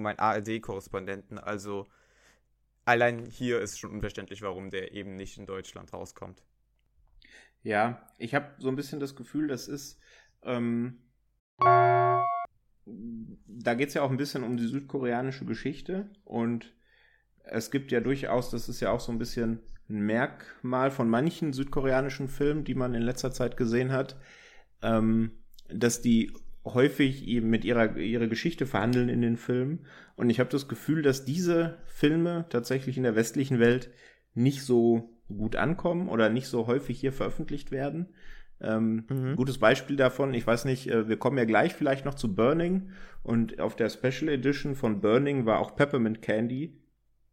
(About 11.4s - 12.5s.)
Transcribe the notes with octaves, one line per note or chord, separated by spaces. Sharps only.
B2 F5 C#6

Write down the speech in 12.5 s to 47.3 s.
da geht es ja auch ein bisschen um die südkoreanische Geschichte und es gibt ja durchaus, das ist ja auch so ein bisschen ein Merkmal von manchen südkoreanischen Filmen, die man in letzter Zeit gesehen hat, ähm, dass die häufig eben mit ihrer ihre Geschichte verhandeln in den Filmen. Und ich habe das Gefühl, dass diese Filme tatsächlich in der westlichen Welt nicht so gut ankommen oder nicht so häufig hier veröffentlicht werden. Ähm, mhm. Gutes Beispiel davon, ich weiß nicht, äh, wir kommen ja gleich vielleicht noch zu Burning und auf der Special Edition von Burning war auch Peppermint Candy,